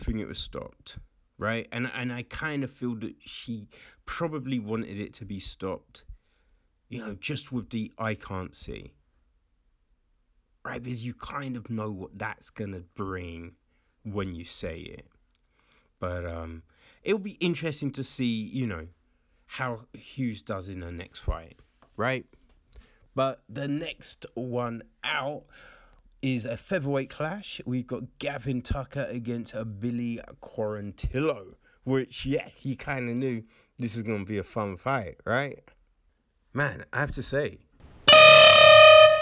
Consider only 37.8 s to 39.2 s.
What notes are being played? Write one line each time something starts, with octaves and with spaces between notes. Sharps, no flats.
D5 D#5